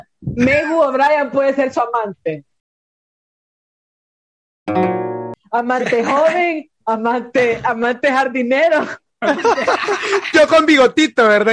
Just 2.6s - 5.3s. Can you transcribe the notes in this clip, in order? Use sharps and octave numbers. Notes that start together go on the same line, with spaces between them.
G#2
F#3
A#2